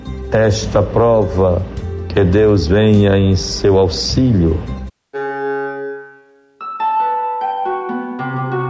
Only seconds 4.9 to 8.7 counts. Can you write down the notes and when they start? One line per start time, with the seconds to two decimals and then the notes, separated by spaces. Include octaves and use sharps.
5.14 C#3
6.61 E6
6.80 A5
7.00 B4
7.41 G5
7.65 F#4
7.89 B3
8.19 C3
8.36 C3
8.51 F#4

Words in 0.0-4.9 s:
esta prova que Deus venha em seu auxílio,